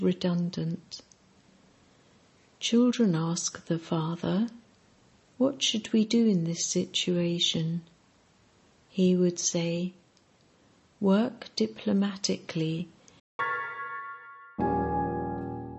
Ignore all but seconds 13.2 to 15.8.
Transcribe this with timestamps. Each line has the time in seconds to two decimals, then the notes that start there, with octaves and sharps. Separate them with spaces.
13.39 C#6 F6 G#6 A6 B6
14.58 D#1 F3 C#4 G4 G#5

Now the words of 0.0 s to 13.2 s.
redundant. Children ask the father, What should we do in this situation? He would say, Work diplomatically